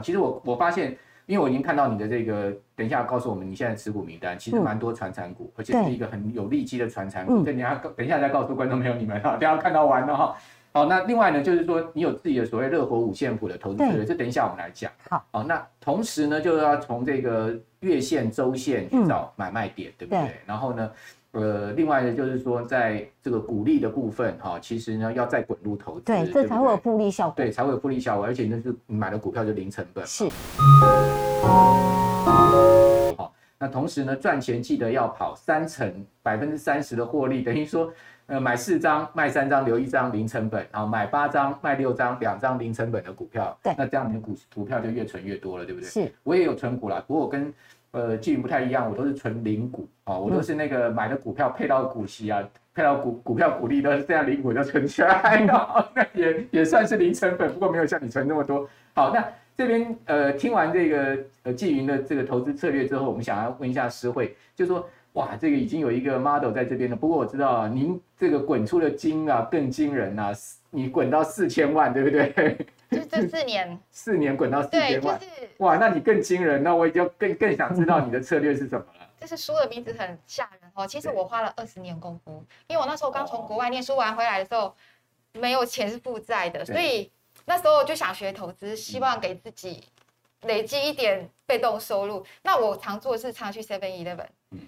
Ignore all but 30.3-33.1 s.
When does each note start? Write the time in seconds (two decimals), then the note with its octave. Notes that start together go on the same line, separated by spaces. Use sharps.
30.58 C#3 D#6
30.82 G3 F4 G#4 C5
31.43 A#2 F#3 C4 A#4
32.26 G#2 D#3 F4 G#4 D#6
32.53 C#5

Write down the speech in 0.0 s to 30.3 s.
其实我我发现。因为我已经看到你的这个，等一下告诉我们你现在持股名单，其实蛮多传产股，嗯、而且是一个很有利基的传产股。等一下，等一下再告诉观众朋友你们哈，等下看到完了哈。好，那另外呢，就是说你有自己的所谓热火五线谱的投资策略，这等一下我们来讲。好，好，那同时呢，就是要从这个月线、周线去找买卖点，嗯、对不对？对，然后呢，呃，另外呢，就是说在这个股利的部分哈，其实呢要再滚入投资，对，这才会有复利效果，对，才会有复利效果，而且那是你买的股票就零成本，是。